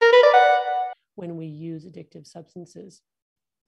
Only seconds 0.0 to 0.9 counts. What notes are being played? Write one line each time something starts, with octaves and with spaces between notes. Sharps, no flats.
A#4
B4
D5
F#5